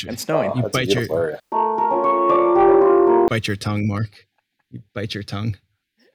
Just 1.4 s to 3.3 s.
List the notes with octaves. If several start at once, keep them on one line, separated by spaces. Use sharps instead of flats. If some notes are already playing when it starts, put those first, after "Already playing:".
A3 A#4
A#4
C#4 F4
C#5
F3 D5
G4
C#4 E4
F4
A#3